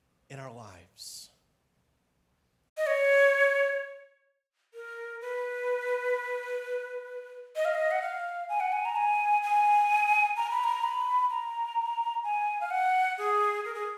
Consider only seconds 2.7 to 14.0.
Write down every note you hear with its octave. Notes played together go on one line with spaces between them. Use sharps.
D#5
C#5
A#4
B4
D#5
F5
D#5
F#5
F5
G#5
F#5
G#5
A#5
G#5
G#5
A#5
B5
A#5
B5
A#5
G#5
F5
F#5
G#4
A#4
G#4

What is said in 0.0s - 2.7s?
in our lives.